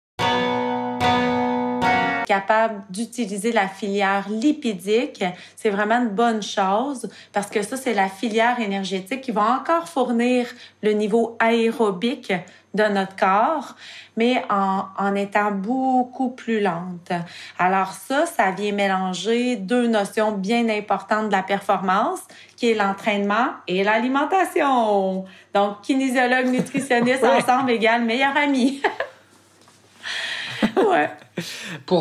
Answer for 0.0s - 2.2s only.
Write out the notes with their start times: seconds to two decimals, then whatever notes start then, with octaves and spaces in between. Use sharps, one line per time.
0.19 B2 F#3 B3
1.01 B2 F#3 B3
1.82 F#3 A#3 C#4 F#4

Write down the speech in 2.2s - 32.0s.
capable d'utiliser la filière lipidique, c'est vraiment une bonne chose parce que ça, c'est la filière énergétique qui va encore fournir le niveau aérobique de notre corps, mais en, en étant beaucoup plus lente. Alors ça, ça vient mélanger deux notions bien importantes de la performance, qui est l'entraînement et l'alimentation. Donc, kinésiologue, nutritionniste ensemble égale meilleur ami. ouais. Pour